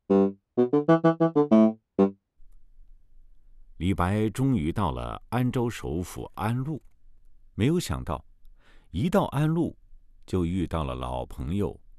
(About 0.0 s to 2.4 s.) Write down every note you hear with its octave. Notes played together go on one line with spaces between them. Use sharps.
G2
B2
D3
E3
E3
E3
D3
A2
G2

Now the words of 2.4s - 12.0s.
李白终于到了安州首府安陆。没有想到，一到安陆，就遇到了老朋友